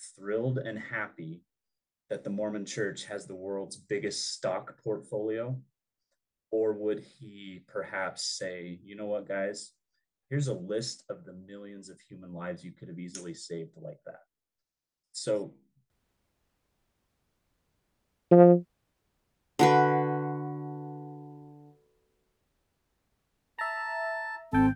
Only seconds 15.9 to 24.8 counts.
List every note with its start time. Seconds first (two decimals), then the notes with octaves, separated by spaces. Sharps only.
18.32 F3
19.59 D3 F#4 B4
23.59 E5 A5 A#5
24.53 G#1 C4 A4 G5